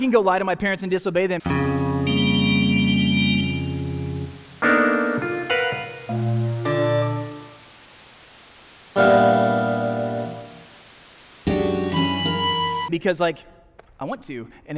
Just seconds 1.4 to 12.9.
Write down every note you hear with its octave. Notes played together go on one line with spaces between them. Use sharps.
F2 C#3
G3 A#3
A#3 B3 D4 D#4 A4 A#4
F4
A#4 B4 F5 F#5
A#2 A3
D3 D5
G2 A#2 G3 B3 E4 F5
F#2 G#3 D4 F#4 G4
E3 C#4 B5
A#4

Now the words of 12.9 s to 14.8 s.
because, like, I want to, and